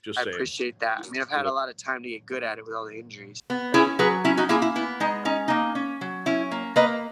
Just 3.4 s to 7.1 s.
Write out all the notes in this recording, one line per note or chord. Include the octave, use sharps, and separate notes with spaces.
B3
C#4 E4 G#4
F#3 G#4 B4
C#4 E4
D#4 F#4
A#3 E4 G#4
E4
B3 E4
G#3 D#4
C#4 D#4
A#3 D#4
C#4
F#3
C#4 E4
A#3
A#3 B4 D#5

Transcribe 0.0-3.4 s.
Just I saying. appreciate that. I mean, I've had a lot of time to get good at it with all the injuries.